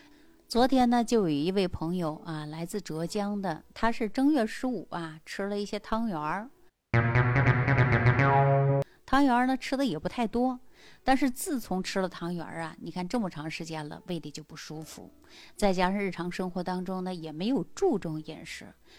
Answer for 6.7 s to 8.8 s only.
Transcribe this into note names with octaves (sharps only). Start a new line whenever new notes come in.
A#2
B2
C#3
B2
C#3
B2
A#2
B2
C#3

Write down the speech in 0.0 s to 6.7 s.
昨天呢，就有一位朋友啊，来自浙江的，他是正月十五啊，吃了一些汤圆儿。